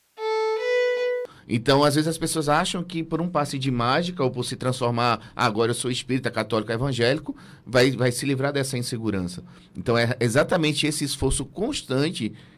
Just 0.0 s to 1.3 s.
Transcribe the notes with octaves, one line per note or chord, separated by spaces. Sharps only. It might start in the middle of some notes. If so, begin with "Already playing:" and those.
A4
B4